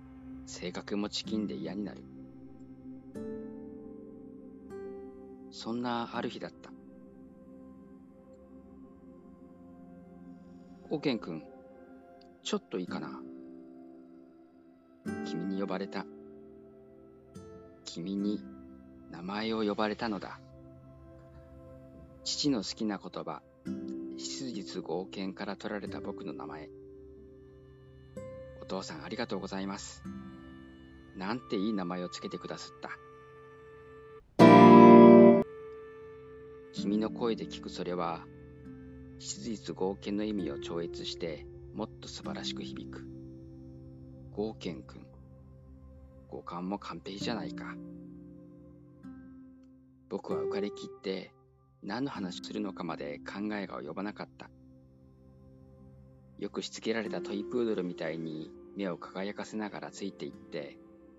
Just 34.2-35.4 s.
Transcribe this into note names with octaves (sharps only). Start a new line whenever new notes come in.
A#2 F3 G3 A#3 D4 E4